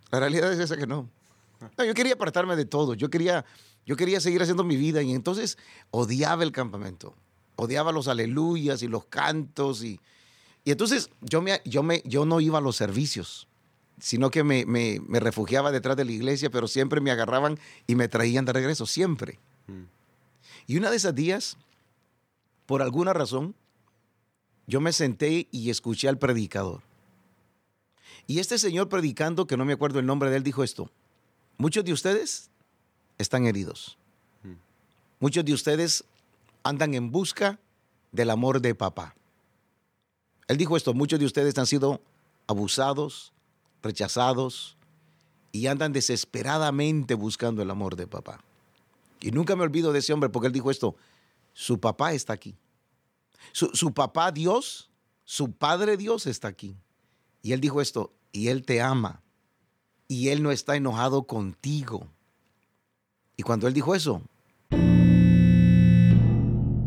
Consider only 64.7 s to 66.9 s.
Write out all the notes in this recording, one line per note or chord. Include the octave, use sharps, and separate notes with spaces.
A#1 E2 A#2 F3 D4
D#1 C#2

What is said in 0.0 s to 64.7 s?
La realidad es esa que. No, yo quería apartarme de todo. Yo quería, yo quería seguir haciendo mi vida y entonces odiaba el campamento. Odiaba los aleluyas y los cantos y, y entonces yo, me, yo, me, yo no iba a los servicios, sino que me, me, me refugiaba detrás de la iglesia, pero siempre me agarraban y me traían de regreso, siempre. Mm. Y una de esas días, por alguna razón, yo me senté y escuché al predicador. Y este señor predicando, que no me acuerdo el nombre de él, dijo esto. Muchos de ustedes están heridos. Muchos de ustedes andan en busca del amor de papá. Él dijo esto, muchos de ustedes han sido abusados, rechazados y andan desesperadamente buscando el amor de papá. Y nunca me olvido de ese hombre porque él dijo esto, su papá está aquí. Su, papá Dios, su padre Dios está aquí. Y él dijo esto, y él te ama. Y él no está enojado contigo. Y cuando él dijo eso,